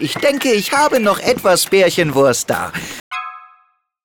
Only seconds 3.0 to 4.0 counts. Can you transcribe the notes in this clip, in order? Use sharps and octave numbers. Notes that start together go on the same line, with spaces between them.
F#5 C6 D#6 E6 G#6 C#7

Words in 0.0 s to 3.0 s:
Ich denke, ich habe noch etwas Bärchenwurst da.